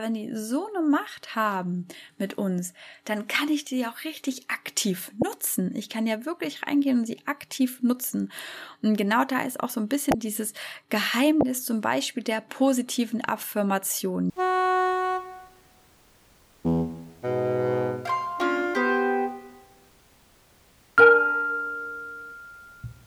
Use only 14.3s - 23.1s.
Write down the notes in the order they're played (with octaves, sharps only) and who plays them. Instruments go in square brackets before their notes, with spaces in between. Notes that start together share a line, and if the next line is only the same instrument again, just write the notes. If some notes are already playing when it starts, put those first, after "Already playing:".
[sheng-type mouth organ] F#4
[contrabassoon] E2
[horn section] G#2 B2
[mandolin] F5 G5 C6
[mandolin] A#3 C#4 [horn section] D4 F4
[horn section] B3 [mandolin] G4 C5
[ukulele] D4 A#4 G#5 [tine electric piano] F6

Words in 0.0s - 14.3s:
wenn die so eine Macht haben mit uns, dann kann ich die auch richtig aktiv nutzen. Ich kann ja wirklich reingehen und sie aktiv nutzen. Und genau da ist auch so ein bisschen dieses Geheimnis zum Beispiel der positiven Affirmation.